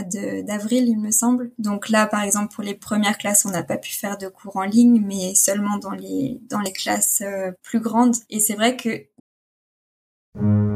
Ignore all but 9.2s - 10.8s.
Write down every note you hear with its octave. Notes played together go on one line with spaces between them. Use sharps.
G#2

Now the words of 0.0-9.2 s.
d'avril il me semble. Donc là par exemple pour les premières classes on n'a pas pu faire de cours en ligne, mais seulement dans les dans les classes euh, plus grande. Et c'est vrai que